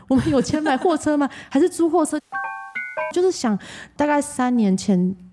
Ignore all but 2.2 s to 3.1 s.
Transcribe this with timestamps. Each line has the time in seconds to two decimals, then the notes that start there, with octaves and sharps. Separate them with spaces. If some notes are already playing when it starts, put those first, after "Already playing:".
2.32 G5 C#6 G6
2.44 A5
2.75 F#6 C7 C#7
2.97 D#5 A5 B5 G6 C#7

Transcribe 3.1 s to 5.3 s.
就是想大概三年前